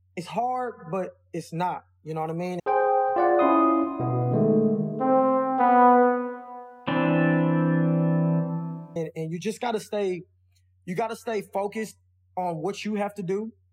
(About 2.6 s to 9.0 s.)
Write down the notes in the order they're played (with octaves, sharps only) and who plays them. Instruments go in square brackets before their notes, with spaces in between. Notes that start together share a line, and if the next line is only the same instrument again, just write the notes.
[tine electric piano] G#4 C5 G5
F4 D5 F#5
C#4 E4 C6 D#6
B2 B3
D#3 G#3 A3
[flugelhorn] C4
B3
[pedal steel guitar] E3 C4 D4